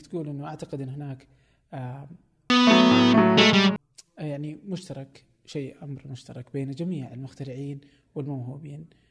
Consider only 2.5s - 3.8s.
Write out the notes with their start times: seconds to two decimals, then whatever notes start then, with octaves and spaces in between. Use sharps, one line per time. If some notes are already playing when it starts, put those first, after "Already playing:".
Already playing: B3
2.67 F#3 A3
2.91 A2
3.14 F#3 A3
3.38 G#3 A3
3.53 G3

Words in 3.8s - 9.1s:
يعني مشترك شيء أمر مشترك بين جميع المخترعين والموهوبين